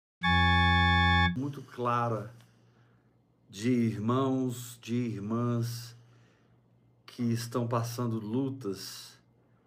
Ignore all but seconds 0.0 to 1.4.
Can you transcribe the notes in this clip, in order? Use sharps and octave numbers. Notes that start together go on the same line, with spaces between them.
F2 G#5 C#6 A6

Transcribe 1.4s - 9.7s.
muito clara de irmãos, de irmãs que estão passando lutas,